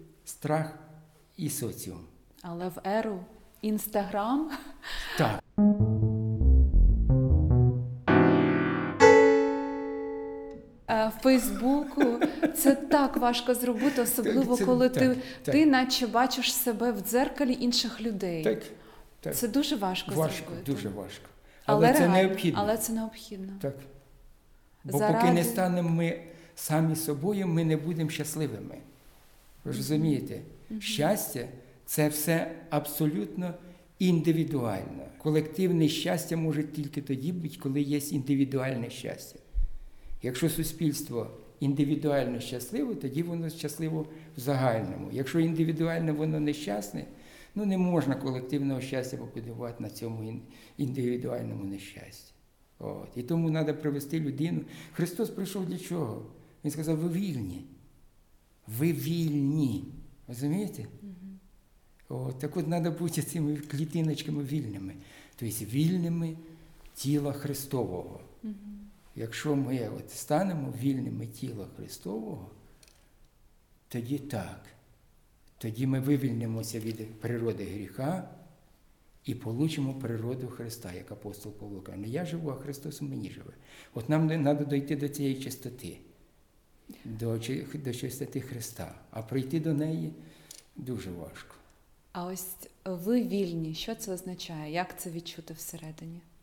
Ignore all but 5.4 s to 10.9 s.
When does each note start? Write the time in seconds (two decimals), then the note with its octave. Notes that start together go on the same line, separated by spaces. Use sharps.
5.58 G#3
5.80 A2
6.02 A2
6.40 C2
6.72 F1
6.88 A1
7.09 C3
7.30 D#2
7.50 B2
8.08 G#2 C3 E3 B3 D4 F#4
9.00 C#4 A4 B4